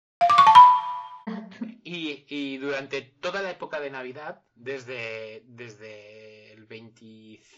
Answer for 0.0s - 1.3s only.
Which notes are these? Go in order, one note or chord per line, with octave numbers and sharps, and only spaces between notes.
F5
D6
C#6
A5
B5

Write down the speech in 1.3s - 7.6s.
esatto. y, y durante toda la época de Navidad, desde, desde el 20